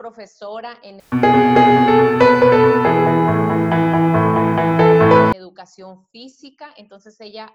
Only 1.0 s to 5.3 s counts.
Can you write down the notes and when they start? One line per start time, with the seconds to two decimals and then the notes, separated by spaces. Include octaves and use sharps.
1.12 B2
1.23 G#4
1.34 B2
1.55 B2 G#4
1.77 B2
1.88 A4
1.99 B2
2.20 B2 B4
2.42 B2 B4
2.52 A4
2.64 B2
2.85 E3 G#4
3.06 E3
3.28 A2
3.50 E3
3.71 E3
3.93 E3
4.14 A2
4.36 E3
4.57 E3
4.79 E3 A4
5.00 A2
5.11 B4